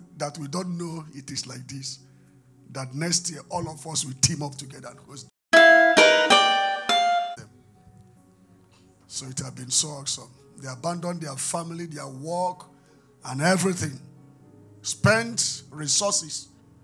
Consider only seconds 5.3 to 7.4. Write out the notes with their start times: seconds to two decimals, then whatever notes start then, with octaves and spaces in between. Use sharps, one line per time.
5.53 E4 F5
5.97 D#4 A#4 B4
6.30 D5 G5
6.89 F5